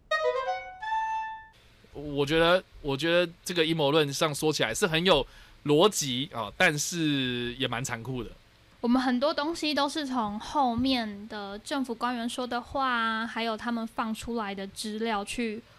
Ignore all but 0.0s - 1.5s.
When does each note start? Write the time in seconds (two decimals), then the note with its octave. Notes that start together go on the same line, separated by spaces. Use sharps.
0.11 D#5
0.24 B4
0.35 C5
0.47 F#5
0.82 A5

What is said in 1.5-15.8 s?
我觉得，我觉得这个阴谋论上说起来是很有逻辑啊，但是也蛮残酷的。我们很多东西都是从后面的政府官员说的话啊，还有他们放出来的资料去